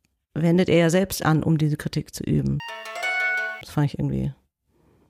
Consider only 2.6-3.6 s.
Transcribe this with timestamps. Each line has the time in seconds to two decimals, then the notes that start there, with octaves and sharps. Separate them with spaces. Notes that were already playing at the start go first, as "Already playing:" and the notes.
Already playing: A#5
2.68 A3
2.85 A3
2.96 F5
3.03 A3 F#5
3.20 A3
3.37 A3